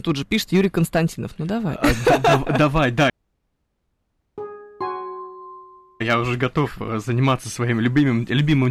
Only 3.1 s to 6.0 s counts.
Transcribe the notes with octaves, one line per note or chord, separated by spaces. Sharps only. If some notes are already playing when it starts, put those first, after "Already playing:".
G#4
F#4 G#5 C6